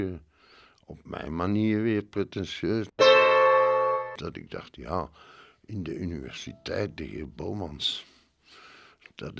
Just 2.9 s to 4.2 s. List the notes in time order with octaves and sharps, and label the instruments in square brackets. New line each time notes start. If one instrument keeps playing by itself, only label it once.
[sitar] B2 A4 C5